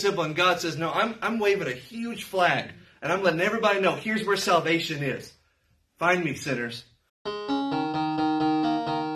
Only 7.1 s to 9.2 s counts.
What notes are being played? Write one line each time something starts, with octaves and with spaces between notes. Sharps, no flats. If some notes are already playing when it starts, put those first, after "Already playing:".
G#3
C#4
D#3
D#3
D#3
D#3
A#3
D#3